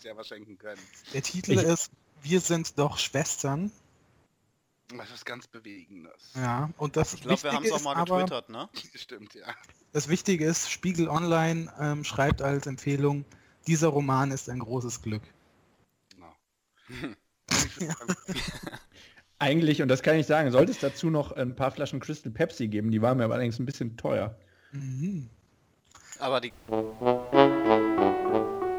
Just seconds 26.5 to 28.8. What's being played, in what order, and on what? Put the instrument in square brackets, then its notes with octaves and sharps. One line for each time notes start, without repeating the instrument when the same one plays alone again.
[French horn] A2
B2
[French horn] C#3 [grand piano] E4
[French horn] A2 [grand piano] E4
[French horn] G2 [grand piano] F#4
[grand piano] F#4
[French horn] A2 [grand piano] G4
[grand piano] F#4